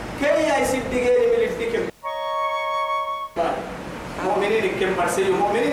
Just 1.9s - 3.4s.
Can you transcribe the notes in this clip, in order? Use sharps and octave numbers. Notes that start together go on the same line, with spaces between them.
C#5 D#5 A#5 C#6